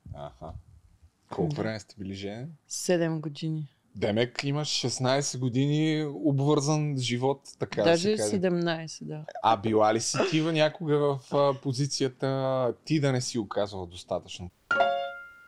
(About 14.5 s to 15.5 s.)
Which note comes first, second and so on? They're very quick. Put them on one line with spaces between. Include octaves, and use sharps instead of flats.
F6 C#5 F5